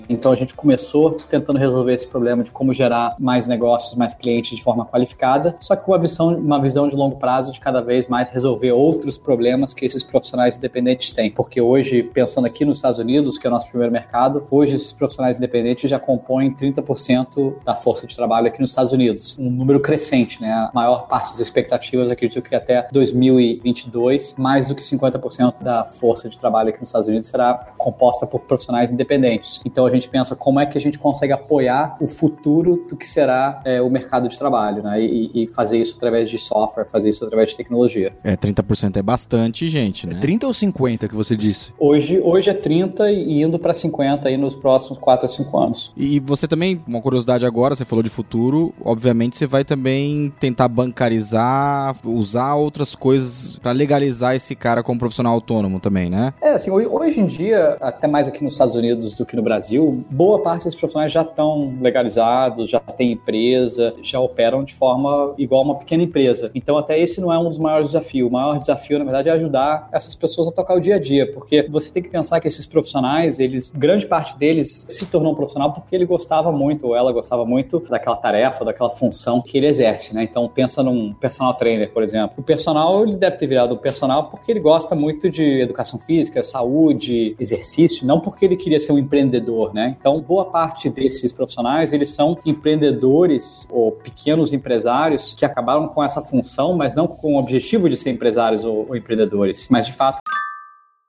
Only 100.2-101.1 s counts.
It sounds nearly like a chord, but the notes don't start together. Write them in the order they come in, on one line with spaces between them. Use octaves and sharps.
D#6 G6 D6 A6